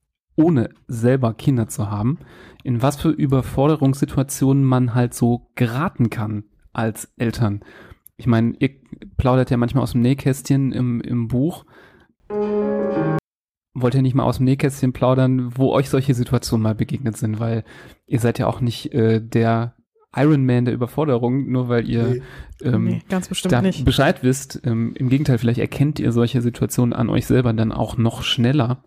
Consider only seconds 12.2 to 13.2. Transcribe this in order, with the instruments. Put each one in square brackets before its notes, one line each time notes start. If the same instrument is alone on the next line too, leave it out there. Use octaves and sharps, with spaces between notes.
[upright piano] G#3
G#3
C#4
G3
D#3